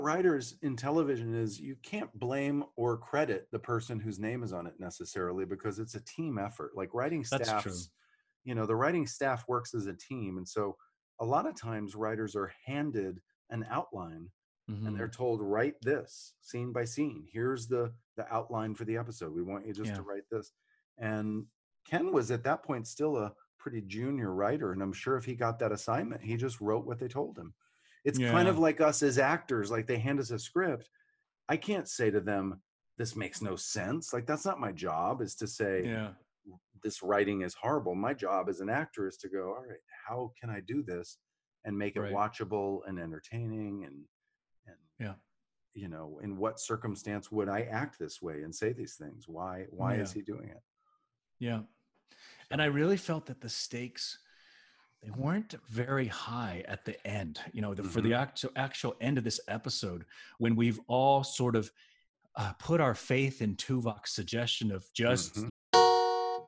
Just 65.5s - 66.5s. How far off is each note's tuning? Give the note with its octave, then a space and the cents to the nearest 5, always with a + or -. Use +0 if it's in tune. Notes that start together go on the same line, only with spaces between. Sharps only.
F#4 -10 A#4 +10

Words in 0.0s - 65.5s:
writers in television is you can't blame or credit the person whose name is on it necessarily because it's a team effort. Like writing staffs, you know, the writing staff works as a team. And so a lot of times writers are handed an outline and they're Mhm. told, write this scene by scene. Here's the the outline for the episode. We want you just to write this. And Ken was at that point still a pretty junior writer. And I'm sure if he got that assignment, he just wrote what they told him. It's kind of like us as actors, like they hand us a script. I can't say to them, this makes no sense. Like that's not my job is to say Yeah. This writing is horrible. My job as an actor is to go, all right, how can I do this and make it Right. watchable and entertaining and and Yeah. you know, in what circumstance would I act this way and say these things? Why why is he doing it? Yeah. And I really felt that the stakes they weren't very high at the end. You know, the, for the actual actual end of this episode, when we've all sort of uh, put our faith in Tuvok's suggestion of just Mhm.